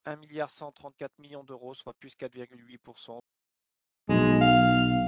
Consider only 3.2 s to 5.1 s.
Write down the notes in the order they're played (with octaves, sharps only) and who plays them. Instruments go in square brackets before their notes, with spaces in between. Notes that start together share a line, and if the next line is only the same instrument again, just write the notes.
[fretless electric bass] B1 [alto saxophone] G#3
[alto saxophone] F5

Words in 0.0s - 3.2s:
1 milliard 134 millions d'euros, soit plus 4,8%,